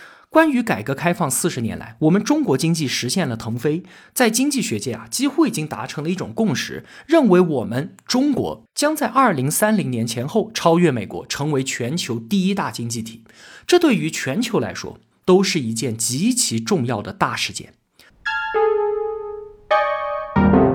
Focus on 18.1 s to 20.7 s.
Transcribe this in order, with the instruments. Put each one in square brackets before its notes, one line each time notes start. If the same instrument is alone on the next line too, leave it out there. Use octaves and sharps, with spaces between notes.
[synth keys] A5 F6 G#6 A6
G#4 A4
D5 D#5 G#5 C#6 G6
G#1 D#2 G3 A#4
A2 C3 F3 A3 B3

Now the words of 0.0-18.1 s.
关于改革开放四十年来，我们中国经济实现了腾飞，在经济学界啊，几乎已经达成了一种共识，认为我们中国将在二零三零年前后超越美国，成为全球第一大经济体。这对于全球来说，都是一件极其重要的大事件。